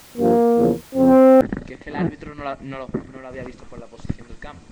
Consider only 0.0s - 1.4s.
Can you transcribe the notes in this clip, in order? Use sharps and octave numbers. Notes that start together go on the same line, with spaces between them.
G2 F3 A#3
E2 C#3 F3
F2 C#3 F3 C4